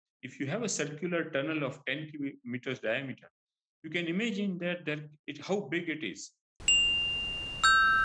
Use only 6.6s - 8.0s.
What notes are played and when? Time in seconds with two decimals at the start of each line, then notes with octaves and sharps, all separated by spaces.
6.68 F7
7.64 E6 G6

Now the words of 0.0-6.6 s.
If you have a circular tunnel of 10 meters diameter, you can imagine that there, it, how big it is.